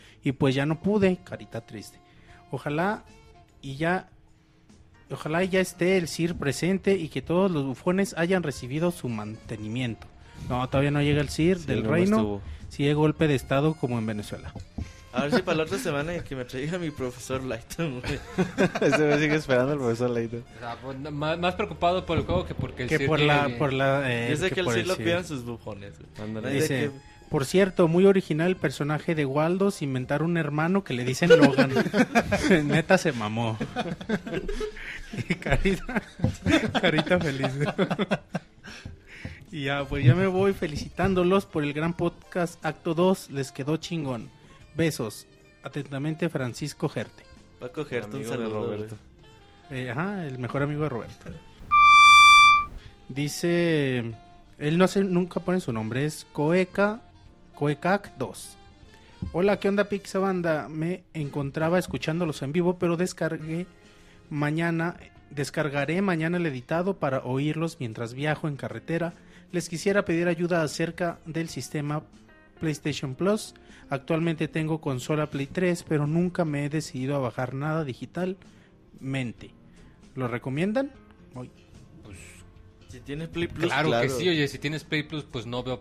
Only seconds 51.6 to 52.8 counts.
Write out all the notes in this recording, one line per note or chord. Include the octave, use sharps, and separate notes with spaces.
D6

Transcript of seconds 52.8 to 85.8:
Dice. Él no sé, nunca pone su nombre. Es Coeca. Coecac 2. Hola, ¿qué onda, Pizza Banda? Me encontraba escuchándolos en vivo, pero descargué mañana. Descargaré mañana el editado para oírlos mientras viajo en carretera les quisiera pedir ayuda acerca del sistema PlayStation Plus. Actualmente tengo consola Play 3, pero nunca me he decidido a bajar nada digitalmente. ¿Lo recomiendan? Pues, si tienes Play Plus, claro, que sí, oye, si tienes Play Plus, pues no veo